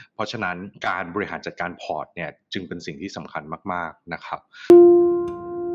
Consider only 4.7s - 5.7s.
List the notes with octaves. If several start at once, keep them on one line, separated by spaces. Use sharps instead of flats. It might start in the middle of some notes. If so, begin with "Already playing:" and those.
Already playing: F4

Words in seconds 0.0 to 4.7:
เพราะฉะนั้นการบริหารจัดการพอร์ตเนี่ยจึงเป็นสิ่งที่สำคัญมากๆนะครับ